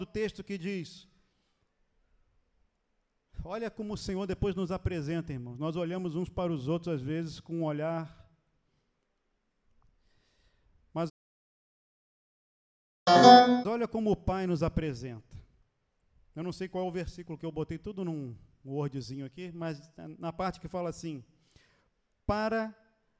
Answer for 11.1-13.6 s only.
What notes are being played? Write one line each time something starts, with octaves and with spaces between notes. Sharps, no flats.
F3
C3
B3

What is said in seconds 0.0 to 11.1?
do texto que diz: Olha como o Senhor depois nos apresenta, irmãos. Nós olhamos uns para os outros, às vezes, com um olhar. Mas